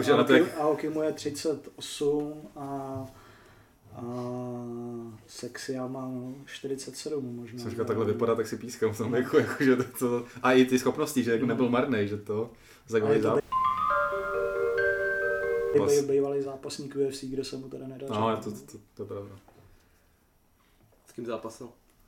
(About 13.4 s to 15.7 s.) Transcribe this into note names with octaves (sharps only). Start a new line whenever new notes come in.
C6
D6
D#6
D5 F6
G4
A#4
G4
D5 G6
G4
A#4
G4